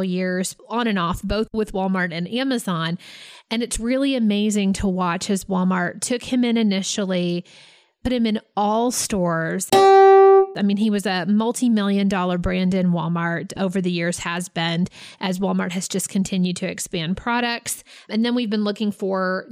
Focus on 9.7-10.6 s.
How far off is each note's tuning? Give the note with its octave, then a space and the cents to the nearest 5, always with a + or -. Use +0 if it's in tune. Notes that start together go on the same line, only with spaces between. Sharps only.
G4 -15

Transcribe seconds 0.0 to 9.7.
years on and off, both with Walmart and Amazon. And it's really amazing to watch as Walmart took him in initially, put him in all stores.